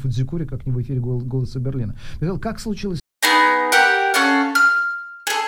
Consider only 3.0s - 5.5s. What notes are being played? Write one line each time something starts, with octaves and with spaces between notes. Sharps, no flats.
B3 D#4 G#4 A#5
G4 A#4 F#5
C#4 A4 F5 F#5
F6
G#4 A4